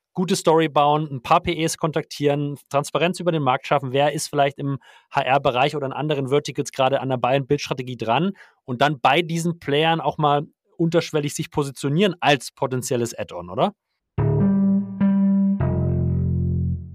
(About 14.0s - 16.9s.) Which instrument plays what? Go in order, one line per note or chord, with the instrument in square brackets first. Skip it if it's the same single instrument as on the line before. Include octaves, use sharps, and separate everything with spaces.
[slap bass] D1
G3
G3
F1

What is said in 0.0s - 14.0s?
gute Story bauen, ein paar PEs kontaktieren, Transparenz über den Markt schaffen, wer ist vielleicht im HR-Bereich oder in anderen Verticals gerade an der Buy-and-Build-Strategie dran und dann bei diesen Playern auch mal unterschwellig sich positionieren als potenzielles Add-on, oder?